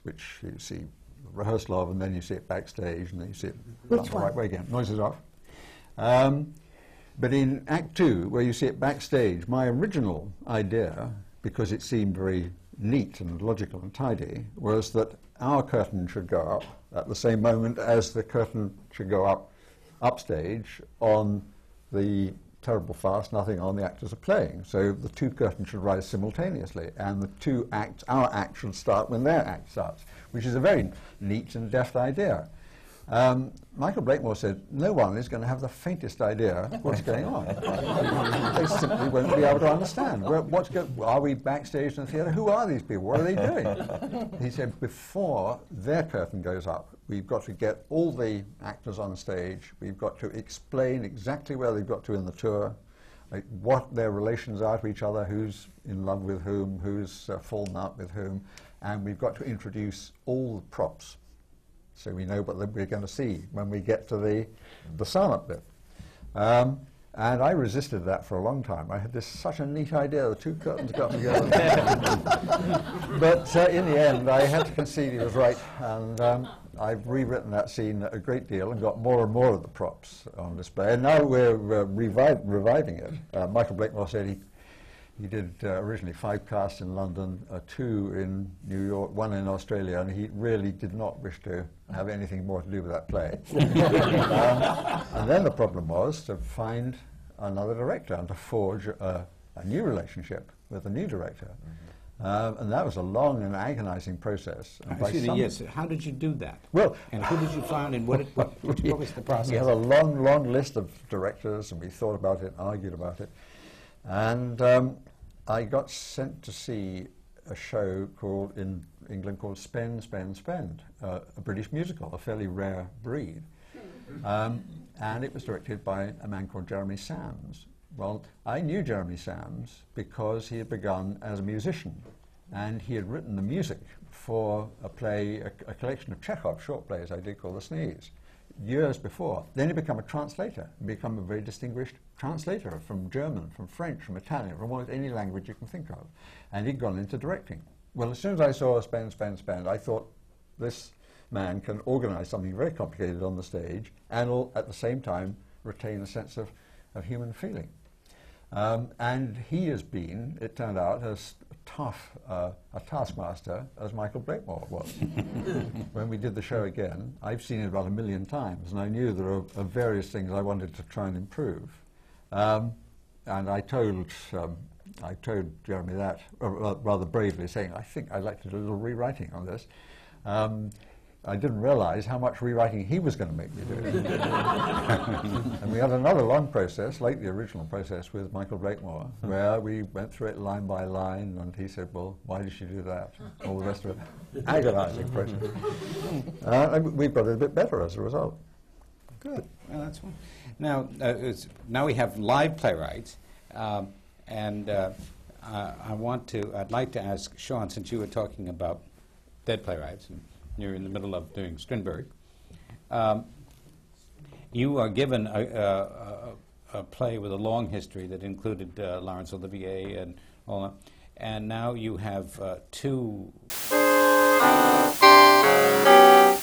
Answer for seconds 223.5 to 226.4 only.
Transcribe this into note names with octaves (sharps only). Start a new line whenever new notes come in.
D4 G#4 C5
B2 D3 D#3 B3 C4 D4
C3 D4 G4 C6
G#2 C#3 F#3
F#3 B3 C#4 D#4 G4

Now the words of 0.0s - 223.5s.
which you see rehearsal of, and then you see it backstage, and then you see it Which the one? right way again. Noises Off. Um, but in Act Two, where you see it backstage, my original idea, because it seemed very neat and logical and tidy, was that our curtain should go up at the same moment as the curtain should go up upstage on the terrible farce, nothing on the actors are playing. So the two curtains should rise simultaneously, and the two acts, our act should start when their act starts, which is a very neat and deft idea. Um, Michael Blakemore said, no one is going to have the faintest idea what's going on. they simply won't be able to understand. Where- What's go- are we backstage in the theatre? Who are these people? What are they doing? he said, before their curtain goes up, we've got to get all the actors on stage. We've got to explain exactly where they've got to in the tour, like what their relations are to each other, who's in love with whom, who's uh, fallen out with whom, and we've got to introduce all the props so we know what we're going to see when we get to the, the silent bit. Um, and I resisted that for a long time. I had this such a neat idea, the two curtains got together. but uh, in the end, I had to concede he was right, and um, I've rewritten that scene a great deal and got more and more of the props on display. And now we're uh, revi- reviving it. Uh, Michael Blakemore said he, he did uh, originally five casts in London, uh, two in New York, one in Australia, and he really did not wish to have anything more to do with that play. um, and then the problem was to find another director and to forge a, a new relationship with a new director. Um, and that was a long and agonizing process. And by Excuse me, some- yes. How did you do that? Well- and who did you find, and what, what, what, what was the process? We had a long, long list of directors, and we thought about it, and argued about it. And um, I got sent to see a show called in England called Spend, Spend, Spend, uh, a British musical, a fairly rare breed. Um, and it was directed by a man called Jeremy Sams. Well, I knew Jeremy Sams because he had begun as a musician, and he had written the music for a play, a, a collection of Chekhov short plays I did called The Sneeze, years before. Then he became a translator, become a very distinguished translator from German, from French, from Italian, from almost any language you can think of. And he'd gone into directing. Well, as soon as I saw Spend, Spend, Spend, I thought this man can organize something very complicated on the stage and at the same time, retain a sense of, of human feeling. Um, and he has been, it turned out, as tough uh, a taskmaster as Michael Blakemore was. when we did the show again, I've seen it about a million times, and I knew there are, are various things I wanted to try and improve. Um, and I told, um, I told Jeremy that uh, rather bravely, saying, I think I'd like to do a little rewriting on this. Um, I didn't realize how much rewriting he was going to make me do. and we had another long process, like the original process with Michael Blakemore, where we went through it line by line, and he said, well, why did she do that? All the rest of it. Agonizing process. Uh, and we've got it a bit better as a result. Good. Well, that's one. Now, uh, now we have live playwrights, um, and uh, uh, I want to. I'd like to ask Sean, since you were talking about dead playwrights, and you're in the middle of doing Strindberg. Um, you are given a, a, a, play with a long history that included uh, Laurence Olivier and all that, and now you have uh, two